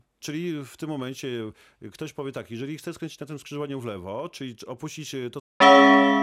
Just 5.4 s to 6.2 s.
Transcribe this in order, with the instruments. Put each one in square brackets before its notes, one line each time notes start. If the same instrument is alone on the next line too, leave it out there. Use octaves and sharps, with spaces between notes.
[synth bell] G#3 C#4 G#4 E5 F5